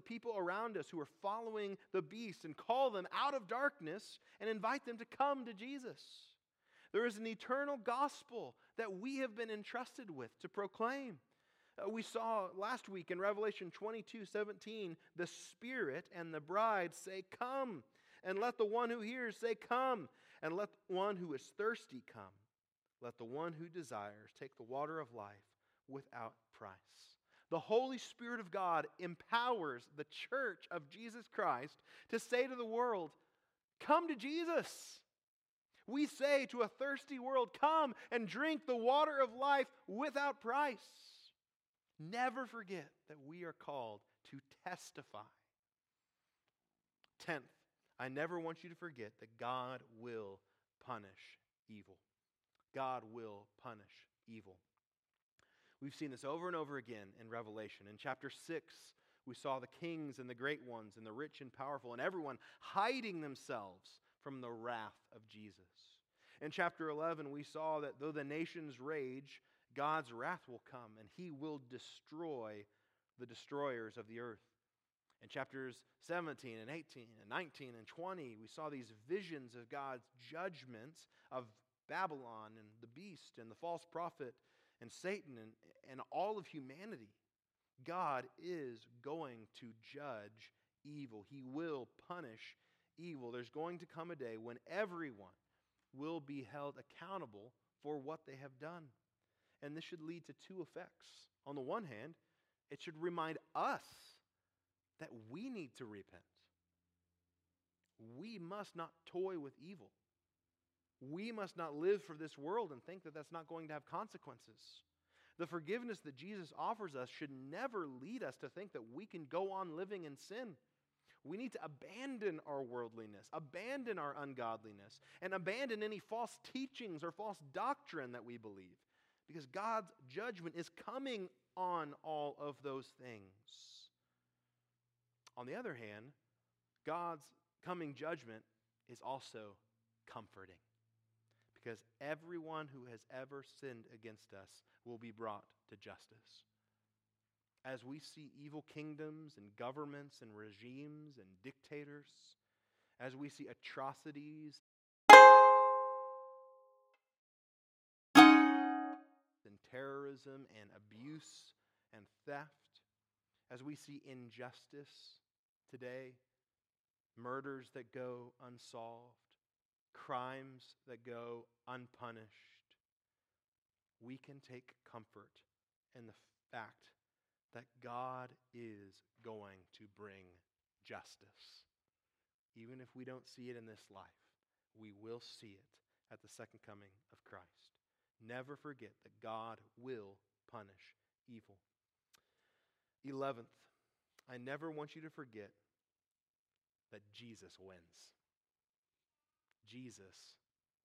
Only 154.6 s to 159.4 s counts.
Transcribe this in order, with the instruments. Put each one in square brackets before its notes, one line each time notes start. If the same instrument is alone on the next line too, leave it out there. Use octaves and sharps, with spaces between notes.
[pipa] G#4 C5
[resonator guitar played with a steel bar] C#4 D#4 F#5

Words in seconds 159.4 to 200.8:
and terrorism and abuse and theft, as we see injustice today, murders that go unsolved, crimes that go unpunished, we can take comfort in the fact that God is going to bring justice. Even if we don't see it in this life, we will see it at the second coming of Christ. Never forget that God will punish evil. Eleventh, I never want you to forget that Jesus wins. Jesus